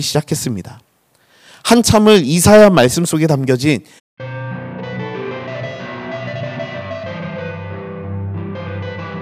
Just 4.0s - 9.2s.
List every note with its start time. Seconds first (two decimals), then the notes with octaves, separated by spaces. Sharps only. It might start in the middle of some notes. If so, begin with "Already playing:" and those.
4.20 B2 C5
4.51 F#3 B3
4.78 A4
4.83 B2 B4
4.99 A4
5.15 F#3 B3 G4
5.31 C5
5.47 B2 E5
5.55 D5
5.63 E5
5.79 F#3 B3
6.11 B2 E5
6.27 D5
6.35 E5
6.42 F#3 B3 D5
6.59 E5
6.75 G2 D5
6.91 E5
7.06 E3 G3 C5
7.22 C5
7.38 G2 B4
7.71 E3 G3
8.03 G2
8.34 E3 G3
8.55 C5
8.66 G2 B4
8.82 B4
8.99 E3 G3 B4